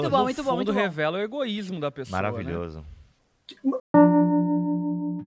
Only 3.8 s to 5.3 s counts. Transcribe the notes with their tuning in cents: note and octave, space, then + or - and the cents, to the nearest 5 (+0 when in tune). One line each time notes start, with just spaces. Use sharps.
F3 +0 D4 +0 A#5 -30